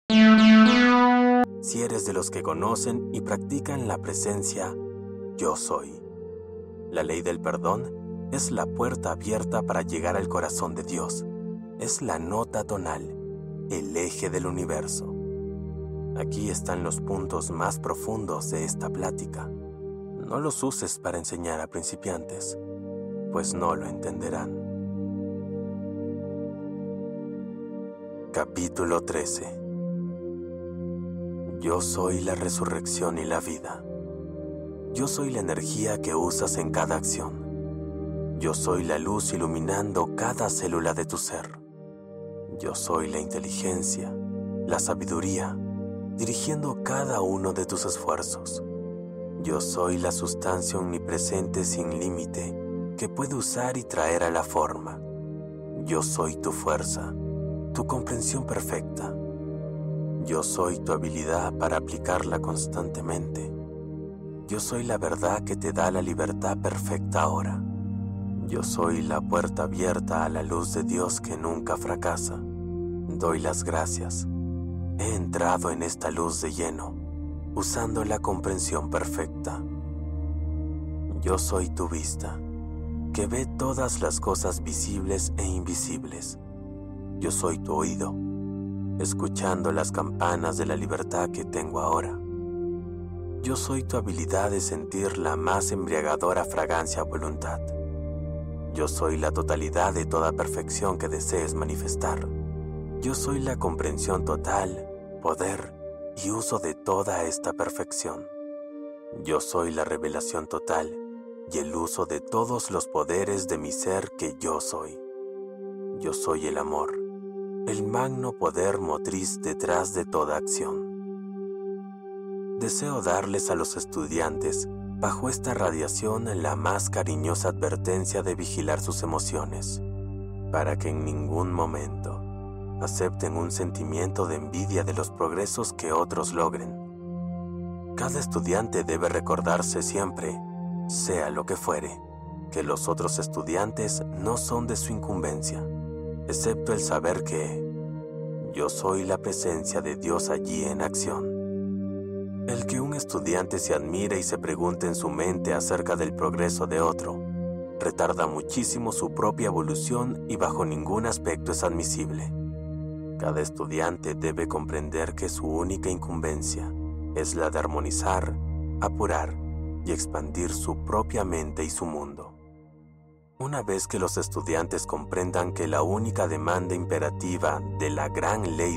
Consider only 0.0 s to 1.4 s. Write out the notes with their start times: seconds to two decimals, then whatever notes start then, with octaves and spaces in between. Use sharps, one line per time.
0.10 A3
0.38 A3
0.66 B3